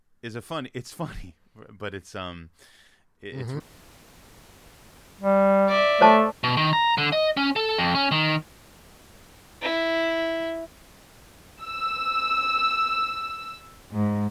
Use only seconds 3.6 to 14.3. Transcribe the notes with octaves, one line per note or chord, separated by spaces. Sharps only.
G3
D5 E5
A3 C5 C#5 A5
B2
D#3
A#5
D3
D#5
C#4
A4
F2
C#4
D#3
E4
E6
G#2